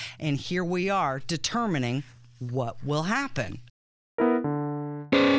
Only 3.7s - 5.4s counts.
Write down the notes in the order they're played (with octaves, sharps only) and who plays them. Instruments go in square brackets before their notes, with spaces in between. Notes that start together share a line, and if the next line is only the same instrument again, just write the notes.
[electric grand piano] B3 E4 A#4
D3
[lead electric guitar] C#4 D5 [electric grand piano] G#4 B4 C5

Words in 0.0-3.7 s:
And here we are determining what will happen.